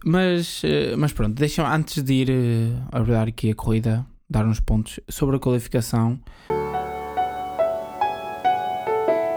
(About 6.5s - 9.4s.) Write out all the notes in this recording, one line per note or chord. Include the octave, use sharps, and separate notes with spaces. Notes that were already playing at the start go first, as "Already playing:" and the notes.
Already playing: D2 D3 F#3 A4
F#5
F#5
E5
G#5
F#5
A4
E4